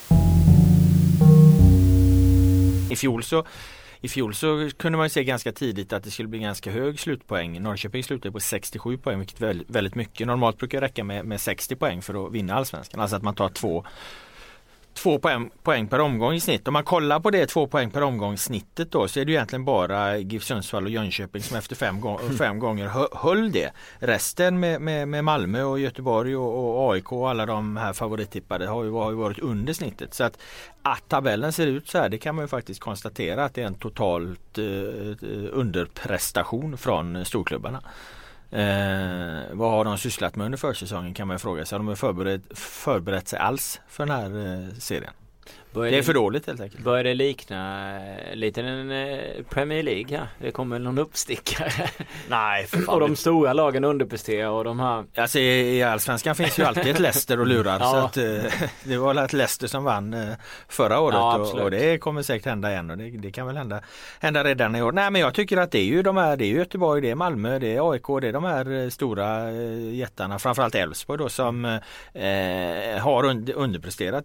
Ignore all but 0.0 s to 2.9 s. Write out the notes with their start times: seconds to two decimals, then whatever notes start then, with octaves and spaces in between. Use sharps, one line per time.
0.11 F1 E3
0.47 F#2 D3 F3
1.21 D#3 F#3
1.59 B1 F#2